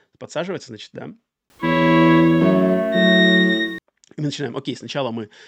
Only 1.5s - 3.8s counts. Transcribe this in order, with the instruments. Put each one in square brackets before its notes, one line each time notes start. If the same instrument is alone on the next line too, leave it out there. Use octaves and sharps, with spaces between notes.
[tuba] E2 [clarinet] E4 [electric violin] C#5
[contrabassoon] F#2 [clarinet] A3
[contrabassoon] A2 [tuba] F#3 [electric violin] A#6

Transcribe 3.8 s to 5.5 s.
и мы начинаем, окей, сначала мы